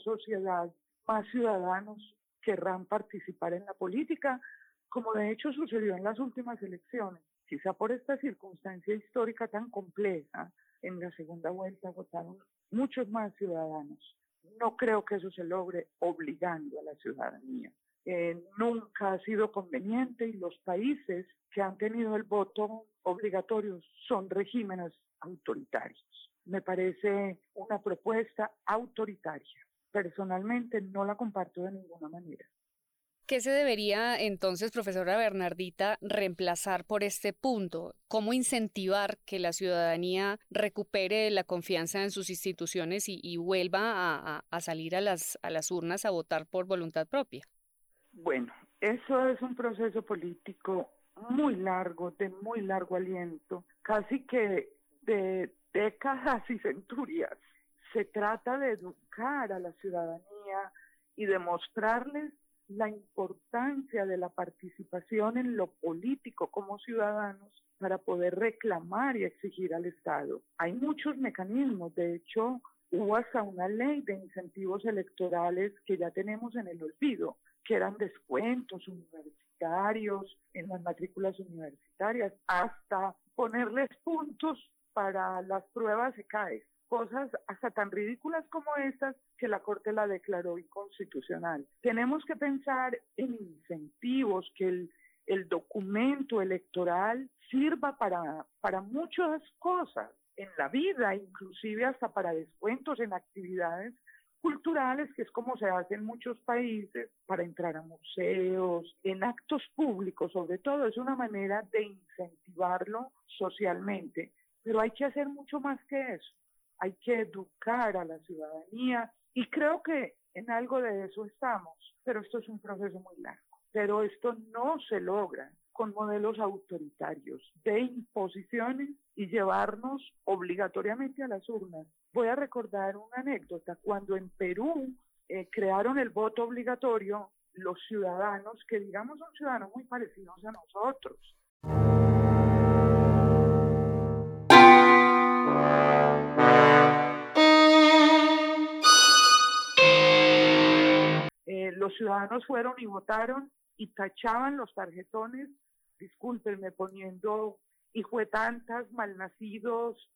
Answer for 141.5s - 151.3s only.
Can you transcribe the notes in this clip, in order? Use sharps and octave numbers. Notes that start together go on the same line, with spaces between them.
D#2 A2
B3 F4 G5
D2 D3
B2 D3
D#4
D#6 F#6
D#3 C5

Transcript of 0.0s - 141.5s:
sociedad, más ciudadanos querrán participar en la política, como de hecho sucedió en las últimas elecciones. Quizá por esta circunstancia histórica tan compleja, en la segunda vuelta votaron muchos más ciudadanos. No creo que eso se logre obligando a la ciudadanía. Nunca ha sido conveniente y los países que han tenido el voto obligatorio son regímenes autoritarios. Me parece una propuesta autoritaria personalmente no la comparto de ninguna manera. ¿Qué se debería entonces, profesora Bernardita, reemplazar por este punto? ¿Cómo incentivar que la ciudadanía recupere la confianza en sus instituciones y, vuelva a, salir a las, a las urnas a votar por voluntad propia? Bueno, eso es un proceso político muy largo, de muy largo aliento, casi que de décadas y centurias se trata de educar a la ciudadanía y demostrarles la importancia de la participación en lo político como ciudadanos para poder reclamar y exigir al Estado. Hay muchos mecanismos, de hecho, hubo hasta una ley de incentivos electorales que ya tenemos en el olvido, que eran descuentos universitarios en las matrículas universitarias, hasta ponerles puntos para las pruebas de CAES cosas hasta tan ridículas como estas que la Corte la declaró inconstitucional. Tenemos que pensar en incentivos, que el, el documento electoral sirva para, para muchas cosas en la vida, inclusive hasta para descuentos en actividades culturales, que es como se hace en muchos países, para entrar a museos, en actos públicos, sobre todo, es una manera de incentivarlo socialmente. Pero hay que hacer mucho más que eso hay que educar a la ciudadanía y creo que en algo de eso estamos, pero esto es un proceso muy largo. Pero esto no se logra con modelos autoritarios de imposiciones y llevarnos obligatoriamente a las urnas. Voy a recordar una anécdota. Cuando en Perú eh, crearon el voto obligatorio, los ciudadanos, que digamos son ciudadanos muy parecidos a nosotros,